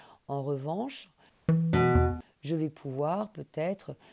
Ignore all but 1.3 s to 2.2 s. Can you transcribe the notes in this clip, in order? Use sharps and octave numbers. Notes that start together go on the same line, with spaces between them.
E3
B2
E2